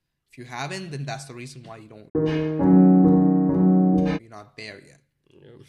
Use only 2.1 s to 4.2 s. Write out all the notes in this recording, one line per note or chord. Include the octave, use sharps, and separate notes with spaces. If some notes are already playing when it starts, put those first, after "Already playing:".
D#3
F#3 C#4
D#3
F#3 C#4
D#3